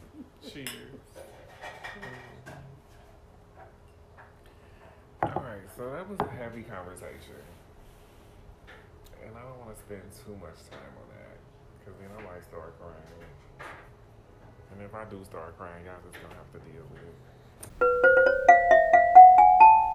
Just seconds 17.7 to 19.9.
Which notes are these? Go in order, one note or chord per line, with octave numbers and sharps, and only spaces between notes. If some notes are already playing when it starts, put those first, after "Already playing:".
B4
C5
C5
C#5
F5
E5
F5
F#5
G#5
A5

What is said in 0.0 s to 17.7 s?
Cheers. Mm-hmm. All right, so that was a heavy conversation, and I don't want to spend too much time on that because then I might start crying. And if I do start crying, y'all just gonna have to deal with it.